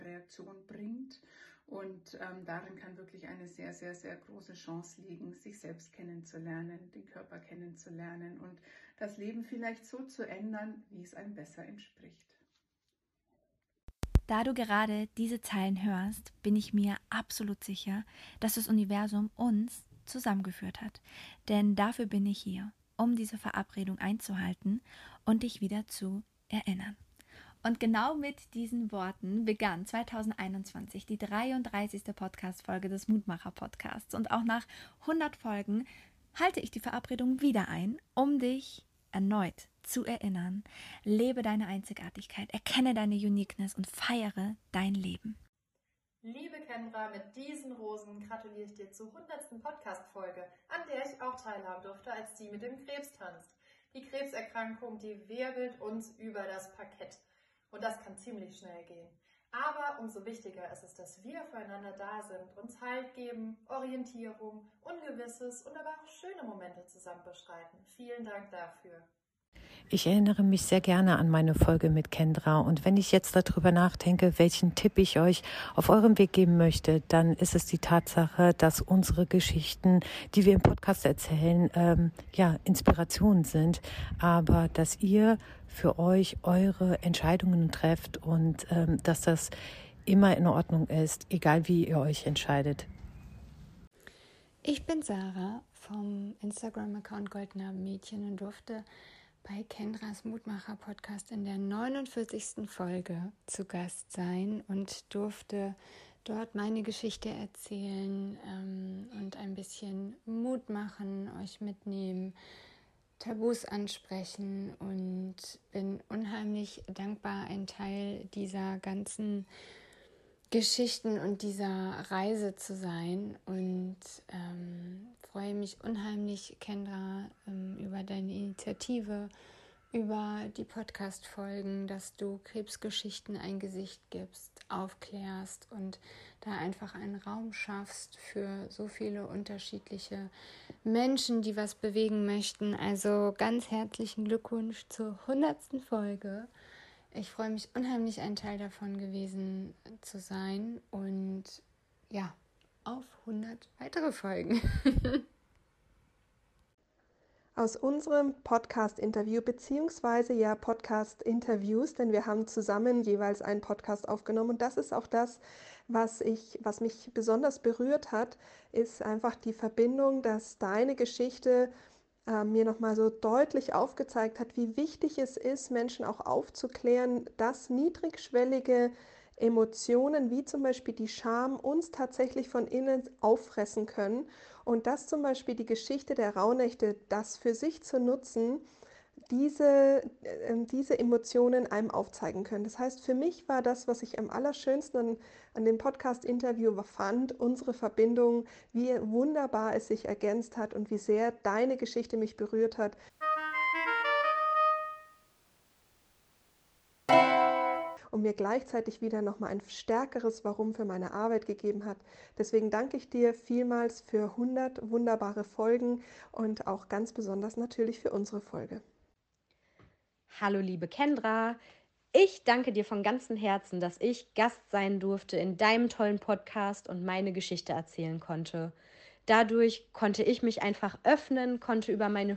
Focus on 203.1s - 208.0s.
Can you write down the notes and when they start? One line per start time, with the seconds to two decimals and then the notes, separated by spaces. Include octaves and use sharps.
203.22 D#5
203.37 D#4
203.53 C6
203.74 E4
203.86 A#4
204.05 D5
204.24 D#5
204.37 D#5
204.55 D#5
207.09 C4 E4 E5 F#5 B5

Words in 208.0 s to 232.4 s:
und mir gleichzeitig wieder nochmal ein stärkeres Warum für meine Arbeit gegeben hat. Deswegen danke ich dir vielmals für 100 wunderbare Folgen und auch ganz besonders natürlich für unsere Folge. Hallo liebe Kendra, ich danke dir von ganzem Herzen, dass ich Gast sein durfte in deinem tollen Podcast und meine Geschichte erzählen konnte. Dadurch konnte ich mich einfach öffnen, konnte über meine